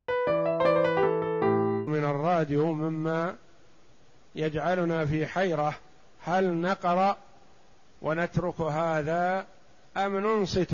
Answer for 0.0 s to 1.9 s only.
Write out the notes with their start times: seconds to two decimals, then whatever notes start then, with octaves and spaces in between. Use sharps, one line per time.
0.08 B4
0.27 E3 D5
0.46 E5
0.60 C5
0.65 E3 D5
0.76 C5
0.84 B4
0.97 G4
1.03 E3 A4
1.22 A4
1.41 A2 G4